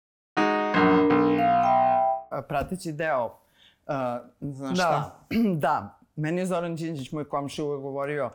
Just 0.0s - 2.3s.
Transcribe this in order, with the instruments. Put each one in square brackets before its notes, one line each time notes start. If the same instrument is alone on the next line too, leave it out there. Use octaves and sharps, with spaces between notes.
[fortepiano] G#3 D#4 F#4
[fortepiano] A#1 F#2 [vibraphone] D4 A#4
[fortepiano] B1
[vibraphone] F5
E5 G5 B5